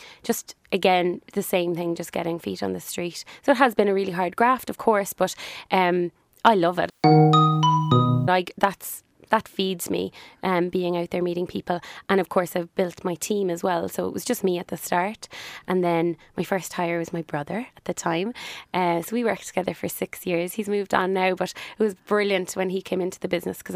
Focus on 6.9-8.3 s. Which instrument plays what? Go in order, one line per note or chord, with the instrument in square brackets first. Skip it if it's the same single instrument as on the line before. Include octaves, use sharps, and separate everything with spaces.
[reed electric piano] D#3 [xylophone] F#5
[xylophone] D#6
B5
[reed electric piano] B2 [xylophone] D#6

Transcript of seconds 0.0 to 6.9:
just again the same thing, just getting feet on the street. So it has been a really hard graft, of course, but um, I love it.